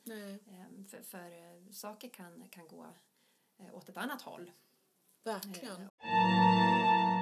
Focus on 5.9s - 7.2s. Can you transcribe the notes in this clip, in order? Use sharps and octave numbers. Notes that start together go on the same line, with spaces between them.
A2 E3 F#3 A#3 A5 A#5